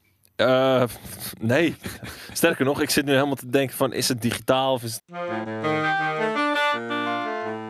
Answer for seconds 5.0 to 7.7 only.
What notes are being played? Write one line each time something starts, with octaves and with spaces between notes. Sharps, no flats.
F3
A2
A2
D#3
G4
D#3
A3
D4
D4
A#2
D4
F4
A3
A2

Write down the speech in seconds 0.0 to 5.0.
Eh, nee. Sterker nog, ik zit nu helemaal te denken van, is het digitaal of is het